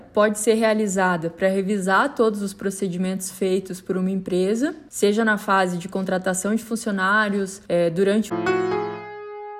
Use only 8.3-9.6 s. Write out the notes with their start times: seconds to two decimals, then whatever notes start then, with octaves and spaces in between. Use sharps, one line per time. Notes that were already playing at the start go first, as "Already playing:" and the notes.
Already playing: A2 F3
8.46 F#4
8.71 G#4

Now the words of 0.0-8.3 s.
pode ser realizada para revisar todos os procedimentos feitos por uma empresa, seja na fase de contratação de funcionários, é, durante